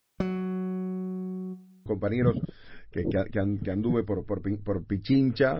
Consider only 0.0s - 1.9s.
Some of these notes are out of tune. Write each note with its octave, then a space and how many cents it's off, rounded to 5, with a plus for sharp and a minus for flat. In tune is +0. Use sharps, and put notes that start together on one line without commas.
F#3 +5